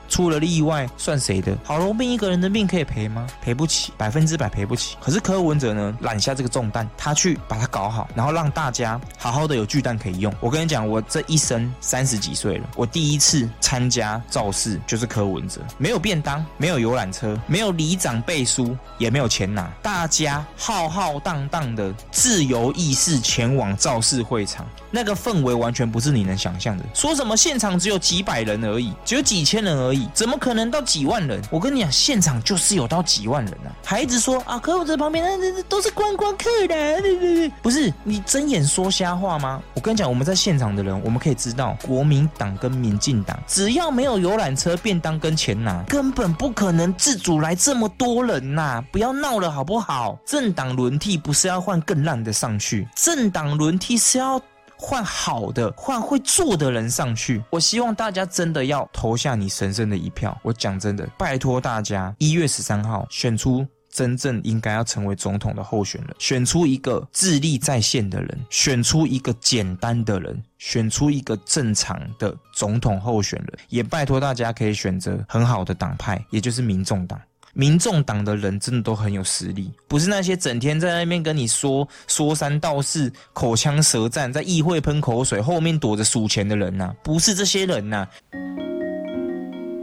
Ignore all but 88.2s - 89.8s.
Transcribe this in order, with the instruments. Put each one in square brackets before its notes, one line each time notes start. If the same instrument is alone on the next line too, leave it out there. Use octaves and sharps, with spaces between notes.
[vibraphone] F#3 [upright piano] C#4
[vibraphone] A#3 F4 [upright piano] D#4
[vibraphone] F#3 [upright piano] D#4
[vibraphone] A#3 F4
[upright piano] C4
[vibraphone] F#3
A#3 F4